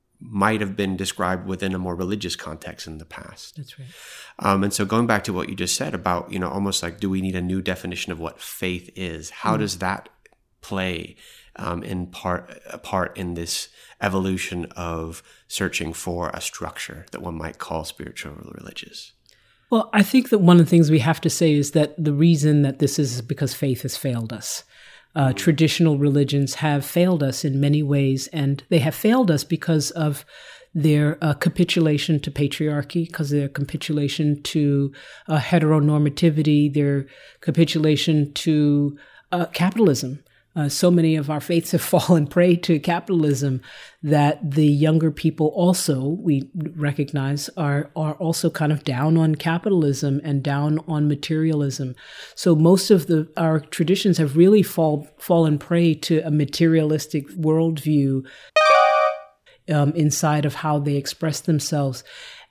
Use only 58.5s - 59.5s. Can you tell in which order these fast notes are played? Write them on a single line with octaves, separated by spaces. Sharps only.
D#5 G5 D6 C#5 F#5